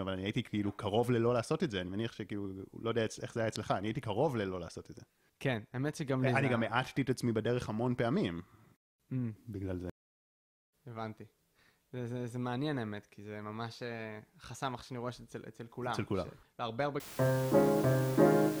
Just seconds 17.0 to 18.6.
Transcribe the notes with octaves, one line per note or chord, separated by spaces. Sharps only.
C3
D#3 G#3 C#4 F4
C3
D#3 G#3 C#4 F4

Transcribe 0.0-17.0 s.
אבל אני הייתי כאילו קרוב ללא לעשות את זה, אני מניח שכאילו, לא יודע איך זה היה אצלך, אני הייתי קרוב ללא לעשות את זה. כן, האמת שגם לי אני. גם האטתי את עצמי בדרך המון פעמים, אמ, בגלל זה. הבנתי. זה, זה, זה מעניין האמת, כי זה ממש אה, חסם, איך שאני רואה שאצל אצל כולם. אצל כולם. והרבה הרבה